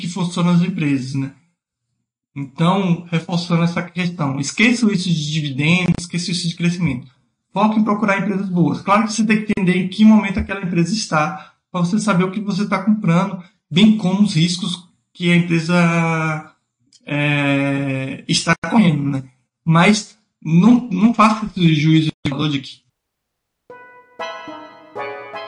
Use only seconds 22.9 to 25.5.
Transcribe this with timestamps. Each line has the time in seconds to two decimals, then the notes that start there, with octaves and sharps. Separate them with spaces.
23.70 B4
24.19 B4 E5 G#5 B5 C6
24.48 D#4
24.96 G#4 B4 C#5 D5 F#5 G#5
25.33 E5 G#5 C6